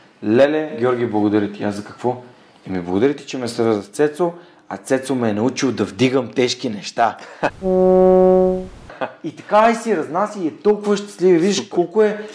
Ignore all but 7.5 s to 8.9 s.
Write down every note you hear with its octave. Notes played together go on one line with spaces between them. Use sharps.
F#3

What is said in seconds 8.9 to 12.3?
и така и си разнася и е толкова щастлива. Виж Супер. колко е,